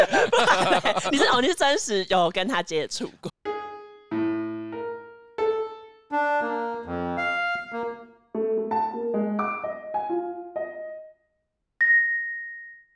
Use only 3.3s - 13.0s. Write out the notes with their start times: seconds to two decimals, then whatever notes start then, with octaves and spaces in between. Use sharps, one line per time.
3.45 G#4
4.11 A2
4.72 A#4
5.38 A4
6.12 D4
6.41 A#3
6.86 F2
7.18 F5
7.72 A#3
8.34 A3
8.57 A3
8.71 A5
8.94 A#3
9.14 G#3
9.39 D6
9.64 D#5
9.94 G#5
10.09 F4
10.56 D#5
11.81 A#6